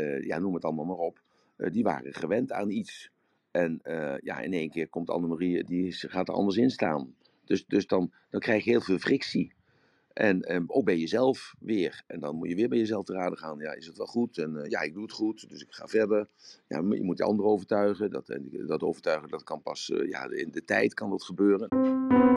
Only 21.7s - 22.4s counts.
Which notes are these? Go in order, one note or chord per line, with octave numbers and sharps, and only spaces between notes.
C4
B3
C4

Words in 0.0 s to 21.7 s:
ja, noem het allemaal maar op. die waren gewend aan iets. En eh, ja, in één keer komt Annemarie, die gaat er anders in staan. Dus, dus dan, dan krijg je heel veel frictie. En ook bij jezelf weer. En dan moet je weer bij jezelf te raden gaan. Ja, is het wel goed? En eh, ja, ik doe het goed, dus ik ga verder. Ja, je moet de anderen overtuigen. Dat, dat overtuigen, dat kan pas eh, ja, in de tijd kan dat gebeuren.